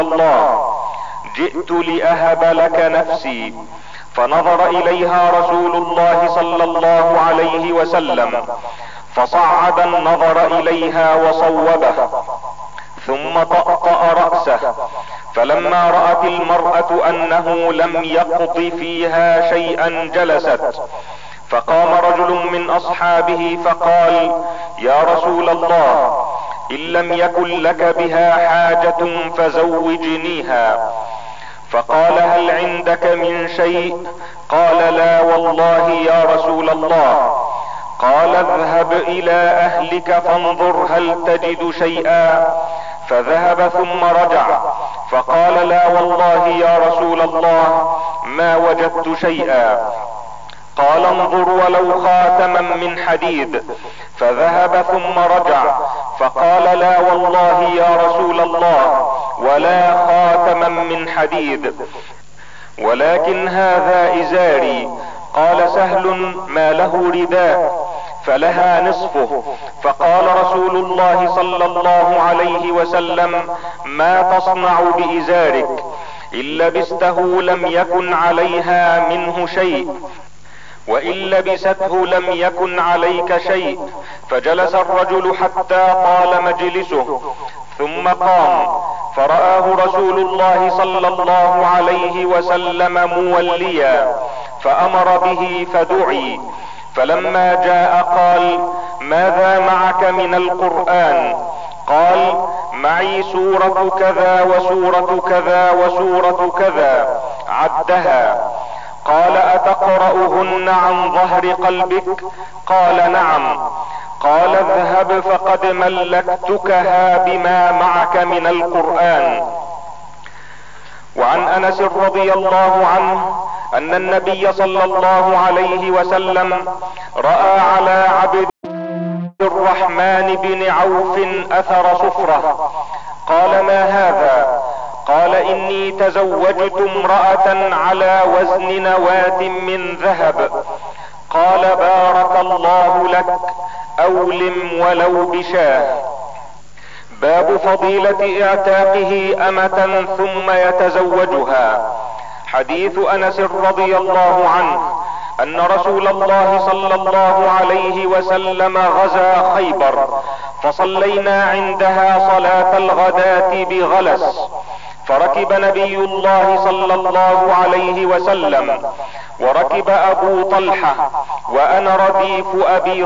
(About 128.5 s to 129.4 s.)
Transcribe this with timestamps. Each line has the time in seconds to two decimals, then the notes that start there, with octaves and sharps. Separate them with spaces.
128.64 F3 E4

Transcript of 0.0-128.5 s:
الله جئت لأهب لك نفسي. فنظر إليها رسول الله صلى الله عليه وسلم فصعد النظر إليها وصوبه ثم طأطأ رأسه. فلما رأت المرأة أنه لم يقض فيها شيئا جلست. فقام رجل من أصحابه فقال يا رسول الله إن لم يكن لك بها حاجة فزوجنيها. فقال هل عندك من شيء؟ قال لا والله يا رسول الله. قال اذهب إلى أهلك فانظر هل تجد شيئا. فذهب ثم رجع فقال لا والله يا رسول الله ما وجدت شيئا. قال انظر ولو خاتما من حديد. فذهب ثم رجع فقال لا والله يا رسول الله ولا خاتما من حديد. ولكن هذا إزاري. قال سهل ما له رداء. فلها نصفه. فقال رسول الله صلى الله عليه وسلم ما تصنع بإزارك. إن لبسته لم يكن عليها منه شيء. وإن لبسته لم يكن عليك شيء. فجلس الرجل حتى طال مجلسه. ثم قام. فرآه رسول الله صلى الله عليه وسلم موليا. فأمر به فدعي. فلما جاء قال ماذا معك من القرآن؟ قال معي سورة كذا وسورة كذا وسورة كذا عدها. قال اتقرأهن عن ظهر قلبك؟ قال نعم. قال اذهب فقد ملكتكها بما معك من القرآن. وعن أنس رضي الله عنه أن النبي صلى الله عليه وسلم رأى على عبد